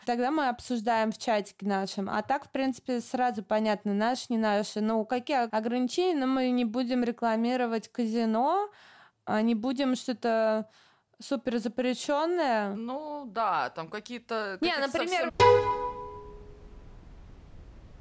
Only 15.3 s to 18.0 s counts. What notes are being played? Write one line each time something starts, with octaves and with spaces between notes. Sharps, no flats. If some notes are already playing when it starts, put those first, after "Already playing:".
G#4 B4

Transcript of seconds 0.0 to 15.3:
тогда мы обсуждаем в чатике нашем. А так, в принципе, сразу понятно, наши, не наши. Ну, какие ограничения, но мы не будем рекламировать казино, а не будем что-то супер запрещенное. Ну да, там какие-то. Не, например,